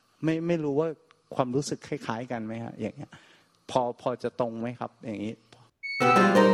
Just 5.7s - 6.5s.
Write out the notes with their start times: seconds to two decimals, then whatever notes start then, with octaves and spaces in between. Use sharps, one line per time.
5.83 C#7
6.00 B2 B3 G4 E6
6.16 F3 G3 G#3 F4
6.35 D#4 A#4 C5